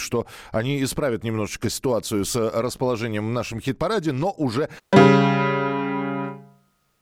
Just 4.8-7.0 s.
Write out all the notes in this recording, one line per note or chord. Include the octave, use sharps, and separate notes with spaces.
C#3 G3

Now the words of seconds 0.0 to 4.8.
что они исправят немножечко ситуацию с расположением в нашем хит-параде, но уже